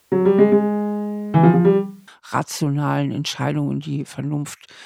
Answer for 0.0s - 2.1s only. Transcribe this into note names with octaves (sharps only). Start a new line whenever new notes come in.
F#3
G3
G#3
G#3
E3
F3
F3
G3